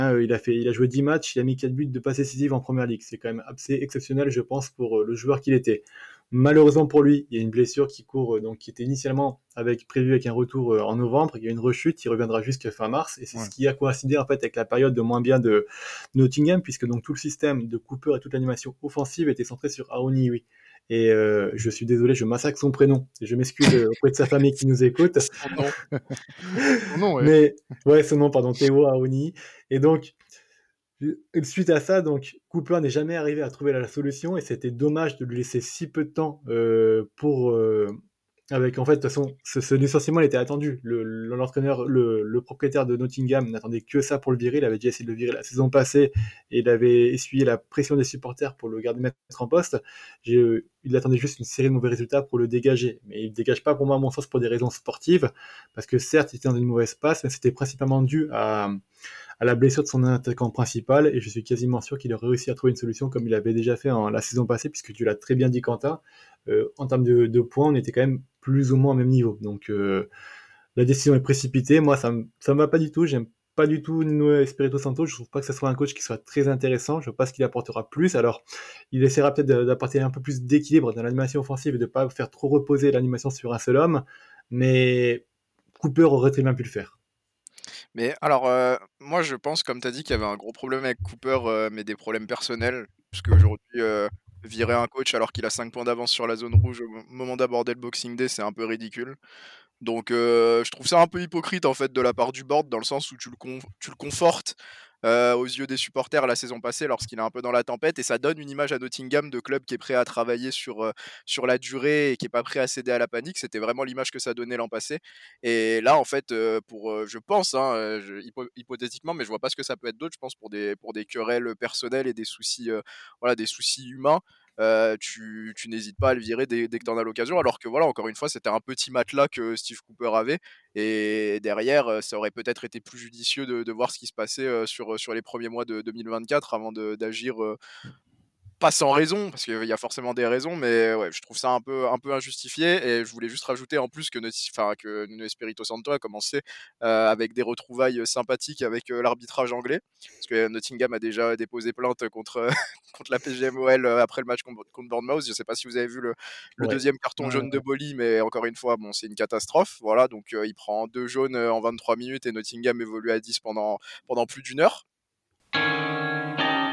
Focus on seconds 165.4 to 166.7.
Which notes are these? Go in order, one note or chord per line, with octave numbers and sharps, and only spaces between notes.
D3 D#3 C#4
C#4 D#4 G4 D#5 A5